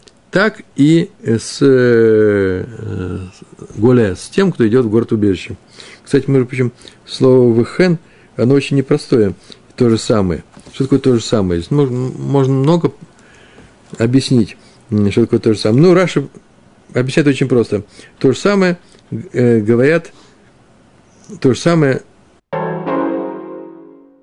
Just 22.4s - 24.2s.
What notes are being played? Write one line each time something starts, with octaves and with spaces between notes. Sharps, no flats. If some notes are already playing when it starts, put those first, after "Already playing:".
E3 F#3 G3 A4 C5 C#5
C#4 E4 F#4 G#4 A#4 C5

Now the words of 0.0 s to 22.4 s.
так и с э, голе, с тем, кто идет в город убежище. Кстати, между прочим, слово вехен, оно очень непростое, то же самое. Что такое то же самое? Можно, можно много объяснить, что такое то же самое. Ну, Раша объясняет очень просто. То же самое э, говорят, то же самое,